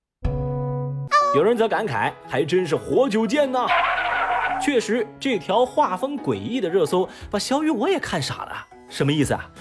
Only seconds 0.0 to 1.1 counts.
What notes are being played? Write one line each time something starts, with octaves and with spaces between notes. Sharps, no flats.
C#3 B3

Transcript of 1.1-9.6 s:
有人则感慨，还真是活久见呐！确实，这条画风诡异的热搜把小雨我也看傻了。什么意思啊？